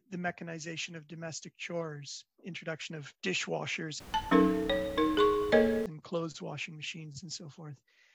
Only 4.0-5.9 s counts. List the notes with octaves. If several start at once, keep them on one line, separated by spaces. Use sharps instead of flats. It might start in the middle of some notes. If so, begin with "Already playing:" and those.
A5
F#3 C#4 D#4 A4 A#4
C#5
D#4 A#4
G#4 C6 C#6
A#3 A4 A#4 C#5 D#5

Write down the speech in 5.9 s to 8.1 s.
and clothes washing machines and so forth.